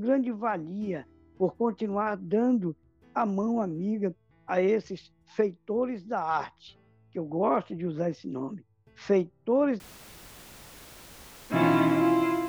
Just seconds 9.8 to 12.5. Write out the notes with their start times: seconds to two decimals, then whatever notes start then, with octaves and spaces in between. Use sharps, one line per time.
11.51 B2 D#3 E3 C#4 E4 F4
11.90 E4 F4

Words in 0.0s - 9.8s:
grande valia por continuar dando a mão amiga a esses feitores da arte, que eu gosto de usar esse nome, feitores